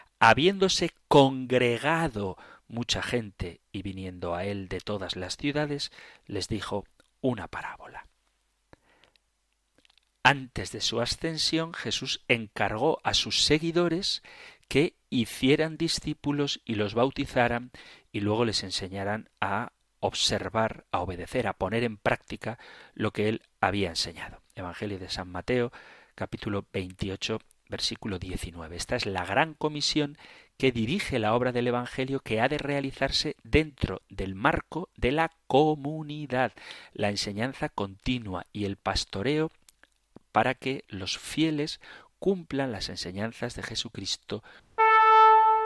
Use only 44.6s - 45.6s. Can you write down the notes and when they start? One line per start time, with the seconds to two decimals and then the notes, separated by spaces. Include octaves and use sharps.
44.79 A4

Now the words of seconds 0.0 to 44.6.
Habiéndose congregado mucha gente y viniendo a él de todas las ciudades, les dijo una parábola. Antes de su ascensión, Jesús encargó a sus seguidores que hicieran discípulos y los bautizaran y luego les enseñaran a observar, a obedecer, a poner en práctica lo que él había enseñado. Evangelio de San Mateo, capítulo 28, versículo 19. Esta es la gran comisión que dirige la obra del Evangelio que ha de realizarse dentro del marco de la comunidad, la enseñanza continua y el pastoreo para que los fieles cumplan las enseñanzas de Jesucristo